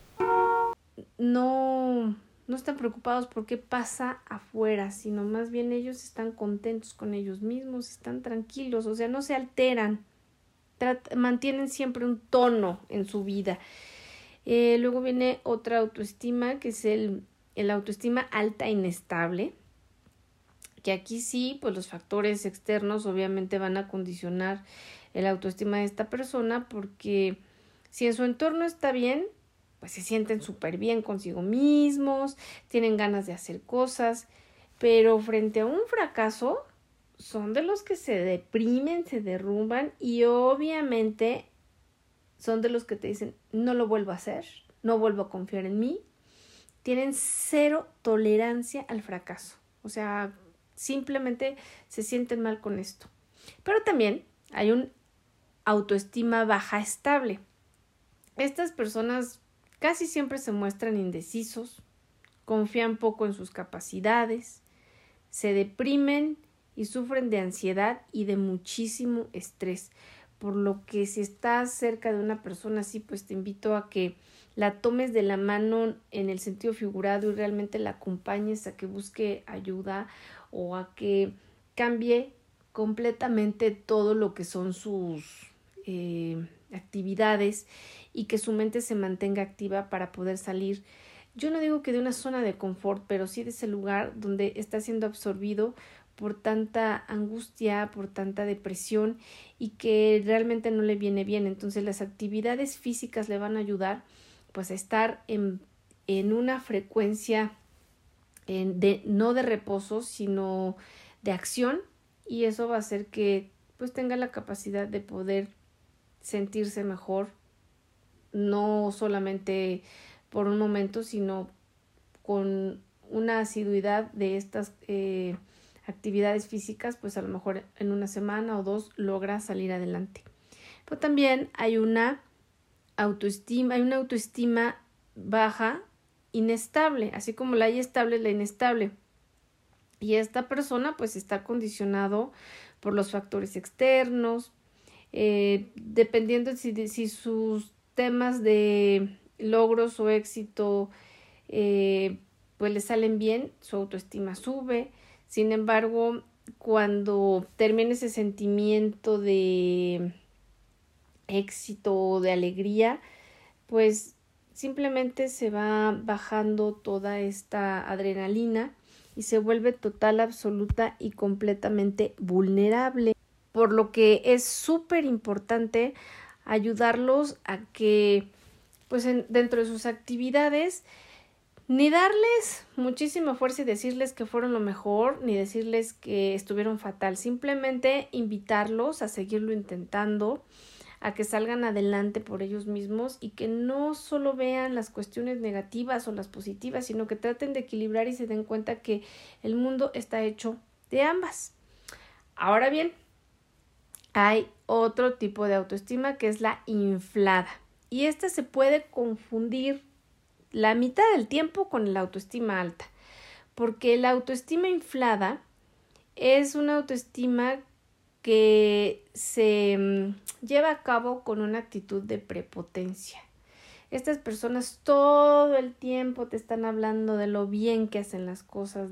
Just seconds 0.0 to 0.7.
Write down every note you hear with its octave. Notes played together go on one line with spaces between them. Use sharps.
F#4 A#4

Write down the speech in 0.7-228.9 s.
no, no están preocupados por qué pasa afuera, sino más bien ellos están contentos con ellos mismos, están tranquilos, o sea, no se alteran, mantienen siempre un tono en su vida. Eh, luego viene otra autoestima que es el el autoestima alta e inestable, que aquí sí, pues los factores externos obviamente van a condicionar el autoestima de esta persona porque si en su entorno está bien, pues se sienten súper bien consigo mismos, tienen ganas de hacer cosas, pero frente a un fracaso son de los que se deprimen, se derrumban y obviamente son de los que te dicen no lo vuelvo a hacer, no vuelvo a confiar en mí, tienen cero tolerancia al fracaso. O sea, simplemente se sienten mal con esto. Pero también hay un autoestima baja estable. Estas personas casi siempre se muestran indecisos, confían poco en sus capacidades, se deprimen y sufren de ansiedad y de muchísimo estrés. Por lo que si estás cerca de una persona así, pues te invito a que la tomes de la mano en el sentido figurado y realmente la acompañes a que busque ayuda o a que cambie completamente todo lo que son sus eh, actividades y que su mente se mantenga activa para poder salir yo no digo que de una zona de confort, pero sí de ese lugar donde está siendo absorbido por tanta angustia, por tanta depresión y que realmente no le viene bien. Entonces las actividades físicas le van a ayudar pues estar en, en una frecuencia de, no de reposo, sino de acción y eso va a hacer que pues tenga la capacidad de poder sentirse mejor, no solamente por un momento, sino con una asiduidad de estas eh, actividades físicas, pues a lo mejor en una semana o dos logra salir adelante. Pero también hay una autoestima, hay una autoestima baja, inestable, así como la hay estable, la inestable. Y esta persona pues está condicionado por los factores externos, eh, dependiendo si, si, sus temas de logros o éxito eh, pues le salen bien, su autoestima sube. Sin embargo, cuando termina ese sentimiento de éxito, de alegría, pues simplemente se va bajando toda esta adrenalina y se vuelve total, absoluta y completamente vulnerable. por lo que es súper importante ayudarlos a que, pues dentro de sus actividades, ni darles muchísima fuerza y decirles que fueron lo mejor, ni decirles que estuvieron fatal, simplemente invitarlos a seguirlo intentando, a que salgan adelante por ellos mismos y que no solo vean las cuestiones negativas o las positivas, sino que traten de equilibrar y se den cuenta que el mundo está hecho de ambas. Ahora bien, hay otro tipo de autoestima que es la inflada y esta se puede confundir la mitad del tiempo con la autoestima alta, porque la autoestima inflada es una autoestima que se mm, lleva a cabo con una actitud de prepotencia. Estas personas todo el tiempo te están hablando de lo bien que hacen las cosas,